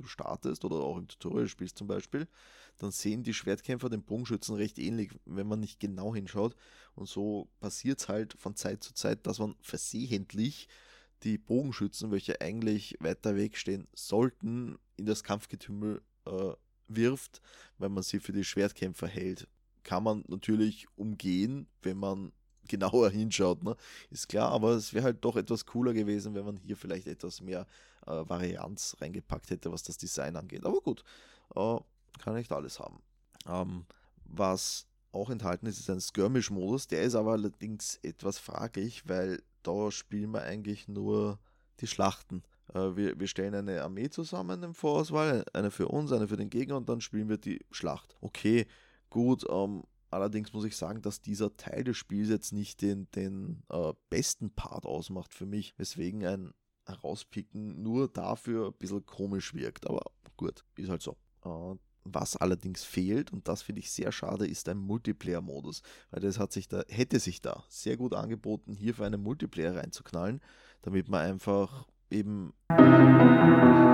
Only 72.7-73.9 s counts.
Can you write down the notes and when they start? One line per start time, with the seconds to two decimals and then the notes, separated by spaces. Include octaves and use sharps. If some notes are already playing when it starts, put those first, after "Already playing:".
Already playing: E3
72.78 C3 D#4
73.00 C3
73.20 B3
73.41 E3
73.62 B2